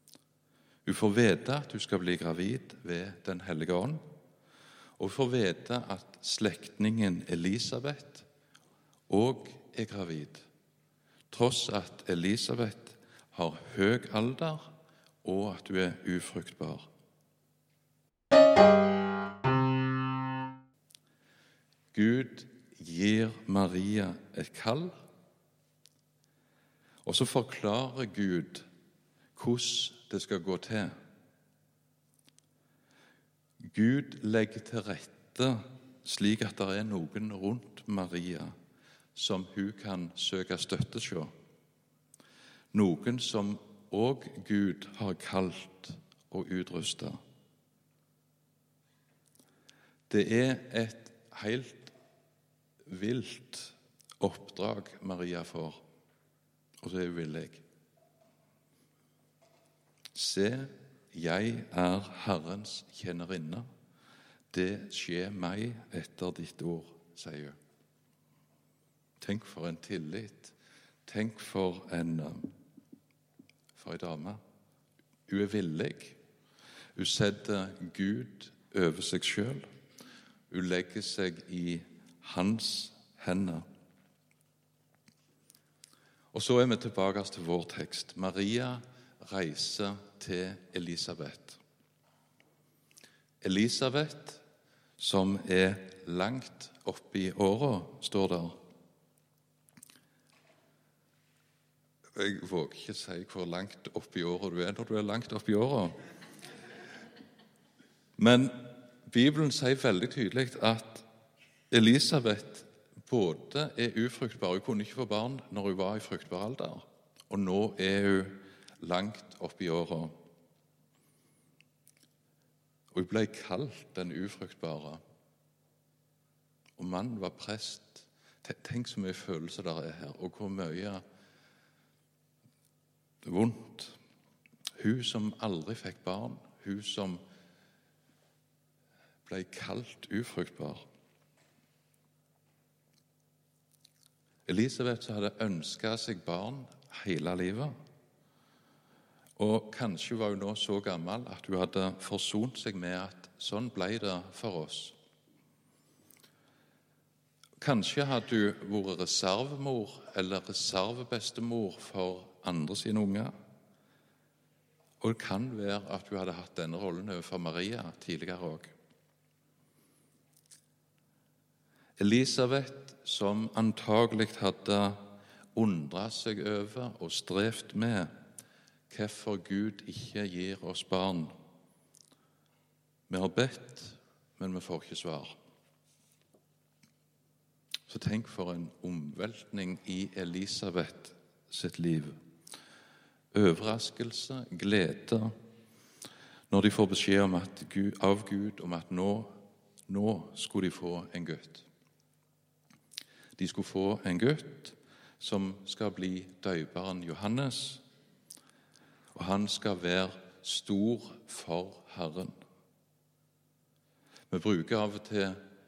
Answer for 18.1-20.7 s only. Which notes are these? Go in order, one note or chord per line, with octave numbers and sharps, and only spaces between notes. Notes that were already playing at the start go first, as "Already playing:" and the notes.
C#4 D5 D#5
G2 G4 G#4 D#5
C3